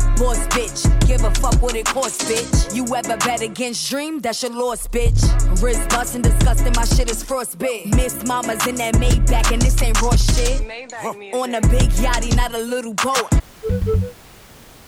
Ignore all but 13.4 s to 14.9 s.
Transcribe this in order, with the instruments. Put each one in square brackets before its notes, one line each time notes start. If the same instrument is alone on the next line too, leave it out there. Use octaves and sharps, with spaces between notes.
[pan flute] A4
[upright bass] F#2 [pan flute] B4
[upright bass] G2
[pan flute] A4
[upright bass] F#2
[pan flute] B4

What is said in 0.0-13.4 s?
Boss bitch, give a fuck what it costs, bitch. You ever bet against Dream? That's your loss, bitch. Wrist bustin', disgusting, my shit is frostbit. Miss Mama's in that Maybach, and this ain't raw shit. On a big yachty, not a little boat.